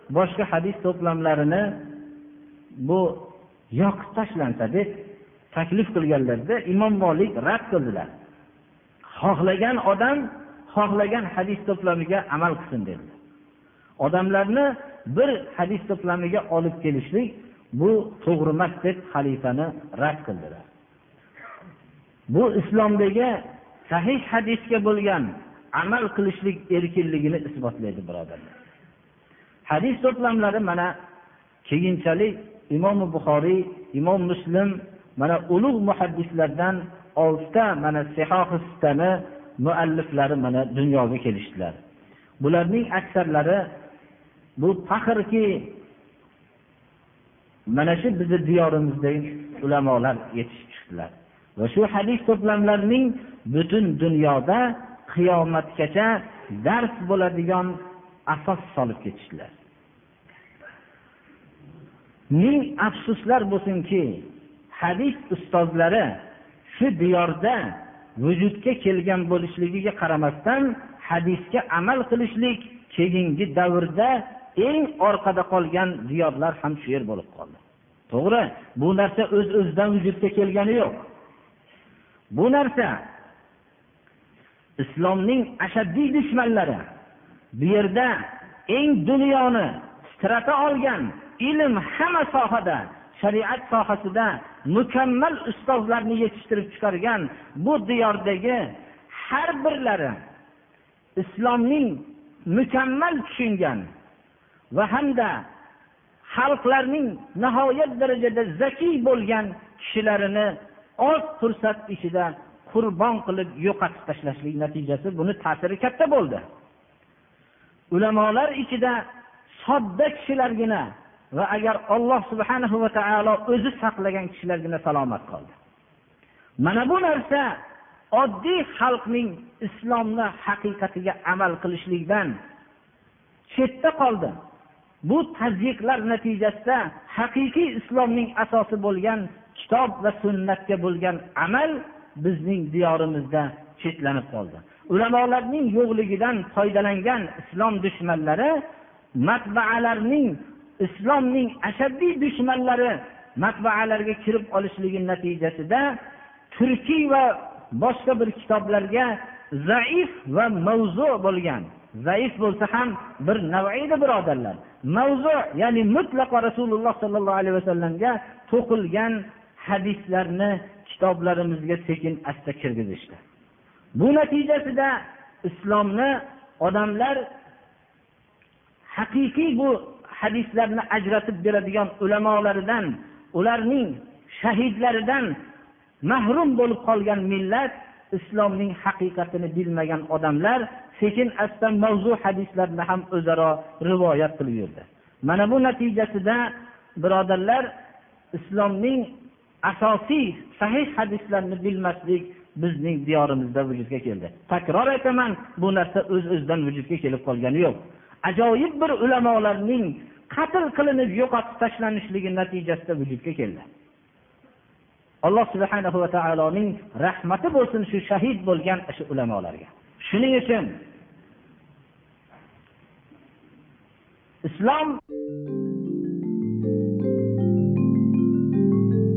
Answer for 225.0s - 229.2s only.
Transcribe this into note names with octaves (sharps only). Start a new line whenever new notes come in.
D4 A4 C5
D3
G3 C4 G4
F3
D4 F4
F3
A3 F4
A2
G3 D4 A4 C5
G3
C4 G4 C5
A2
G3 F4
D3
A3 C4
A3
C4 F4
D3
G3 C4 G4
A2
F3 C4 A4